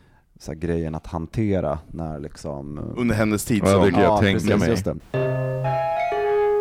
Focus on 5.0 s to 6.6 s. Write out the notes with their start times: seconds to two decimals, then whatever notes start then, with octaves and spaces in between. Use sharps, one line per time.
5.14 C3 D#5
5.64 E5 G#5
5.97 F5 C#7
6.12 G#4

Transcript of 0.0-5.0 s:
så här, grejen att hantera när liksom Under hennes tid Ja, som... det kan jag tänka precis, mig. Just det.